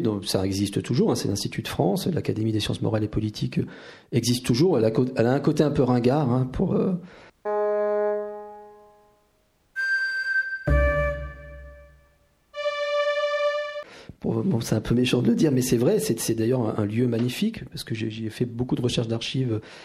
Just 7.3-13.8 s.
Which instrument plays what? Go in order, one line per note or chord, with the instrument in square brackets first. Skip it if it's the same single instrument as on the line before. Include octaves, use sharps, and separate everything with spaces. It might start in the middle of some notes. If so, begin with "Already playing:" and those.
[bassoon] G#3
[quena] G6
[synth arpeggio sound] C2 D3 [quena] D5
[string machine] D5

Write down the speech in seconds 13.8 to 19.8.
pour bon, c'est un peu méchant de le dire, mais c'est vrai. C'est d'ailleurs un, lieu magnifique parce que j'ai fait beaucoup de recherches d'archives